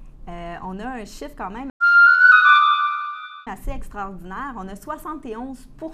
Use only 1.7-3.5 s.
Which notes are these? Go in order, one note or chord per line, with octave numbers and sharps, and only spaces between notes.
F6
F#6
F#6
D#6
D6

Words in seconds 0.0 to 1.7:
euh, on a un chiffre quand même